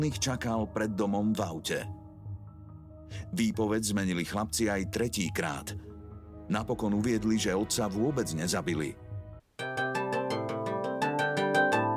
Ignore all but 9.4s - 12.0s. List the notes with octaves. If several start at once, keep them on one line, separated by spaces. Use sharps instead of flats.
C3 G5
C3 G5
G3 A5
C4 A5
A2 C6
A2
G3
C4
D3 A5
D3 G5
G3 G5
C4 G5
A2 A5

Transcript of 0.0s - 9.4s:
ich čakal pred domom v aute. Výpoveď zmenili chlapci aj tretíkrát. Napokon uviedli, že otca vôbec nezabili.